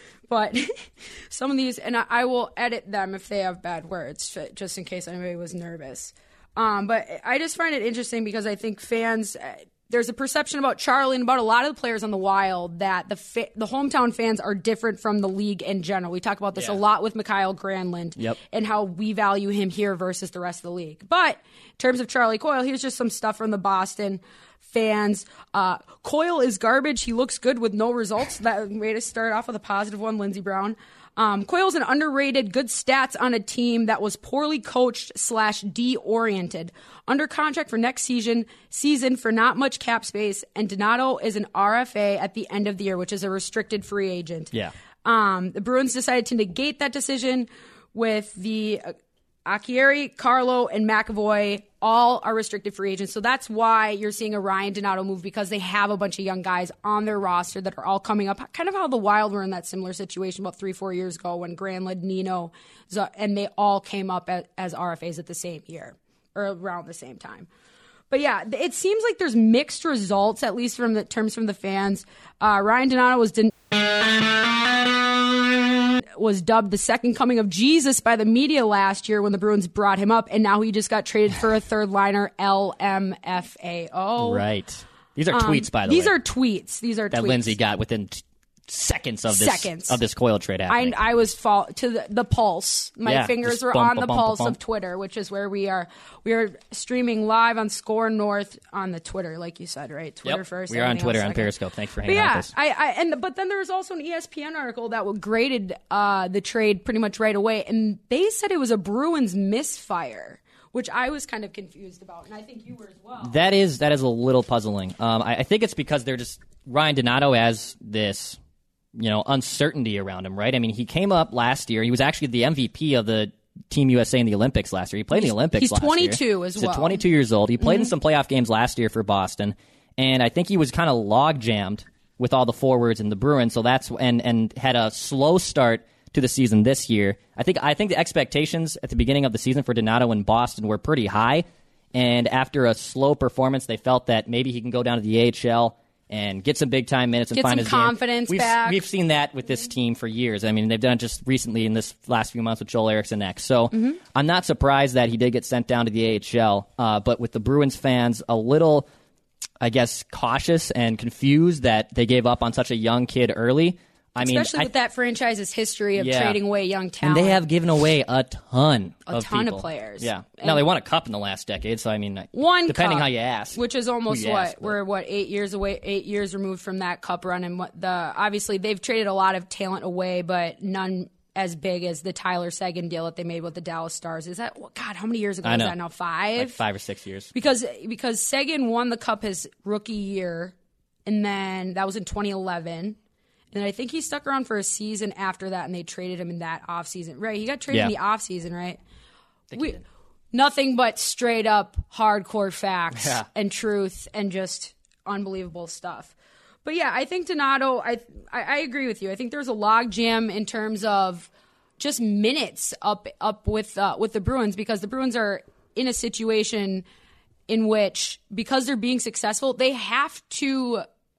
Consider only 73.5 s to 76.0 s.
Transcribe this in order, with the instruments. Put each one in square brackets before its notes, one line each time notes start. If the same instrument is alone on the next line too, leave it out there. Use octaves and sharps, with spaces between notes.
[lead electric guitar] G#3
A3
A3
A#3
B3
B3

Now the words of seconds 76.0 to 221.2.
was dubbed the second coming of Jesus by the media last year when the Bruins brought him up, and now he just got traded for a third liner, LMFAO. Right. These are tweets, by the Um, These way, are tweets. These are that tweets. Lindsay got within t- seconds of this Seconds. of this Coyle trade I, happening. I was fall to the, the pulse. My Yeah, fingers were bump, on the bump, pulse bump. of Twitter, which is where we are. We are streaming live on Score North on the Twitter, like you said, right? Twitter Yep. first. We are on Twitter on. Periscope. Thanks for But hanging out yeah, with us. I, I and but then there was also an ESPN article that graded uh, the trade pretty much right away, and they said it was a Bruins misfire, which I was kind of confused about, and I think you were as well. That is that is a little puzzling. Um, I, I think it's because they're just Ryan Donato has this, you know, uncertainty around him, right? I mean, he came up last year. He was actually the MVP of the Team USA in the Olympics last year. He played in the Olympics. he's last 22 year. as he's well. Mm-hmm. 22 years old. He played in some playoff games last year for Boston, and I think he was kind of log jammed with all the forwards in the Bruins. So that's and and had a slow start to the season this year. I think I think the expectations at the beginning of the season for Donato in Boston were pretty high. And after a slow performance, they felt that maybe he can go down to the AHL and get some big time minutes and Get find some his game. confidence we've, back. We've seen that with this team for years. I mean, they've done it just recently in this last few months with Joel Eriksson Ek. So Mm-hmm. I'm not surprised that he did get sent down to the AHL. Uh, but with the Bruins fans, a little, I guess, cautious and confused that they gave up on such a young kid early. I mean, Especially I- with that franchise's history of Yeah. trading away young talent, and they have given away a ton, A of ton of players. Yeah. And- now they won a cup in the last decade, so I mean, uh, one depending cup, how you ask, which is almost what ask, we're what eight years away, eight years removed from that cup run, and what the obviously they've traded a lot of talent away, but none as big as the Tyler Seguin deal that they made with the Dallas Stars. Is that God? How many years ago I is know. that now? Five. like five or six years. because because Seguin won the cup his rookie year, and then that was in 2011. And I think he stuck around for a season after that, and they traded him in that offseason. Right, he got traded in the Yeah. offseason, right? We, nothing but straight up hardcore facts Yeah. and truth and just unbelievable stuff. But yeah, I think Donato. I, I I agree with you. I think there's a log jam in terms of just minutes up up with uh, with the Bruins because the Bruins are in a situation in which because they're being successful, they have to